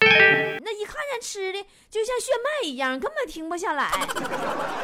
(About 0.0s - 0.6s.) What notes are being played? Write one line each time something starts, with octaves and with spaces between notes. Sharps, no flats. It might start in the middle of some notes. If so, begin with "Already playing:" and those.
G4 A4 D#5 G5 G#5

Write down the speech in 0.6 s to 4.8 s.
那一看见吃的就像炫迈一样，根本停不下来。